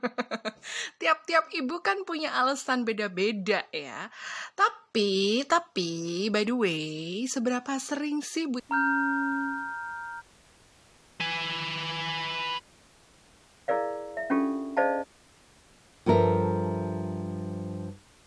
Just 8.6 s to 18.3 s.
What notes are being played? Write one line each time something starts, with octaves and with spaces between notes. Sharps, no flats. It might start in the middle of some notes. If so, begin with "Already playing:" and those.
C#4 A#5 F6 G6
B4 G#5
E4 G#4 A#4 D5 F5
E5
C#4 D4 F4 G4 A4
G#4 C5 D5 D#5 F5 A5
G2 F3 A4 A#4 E5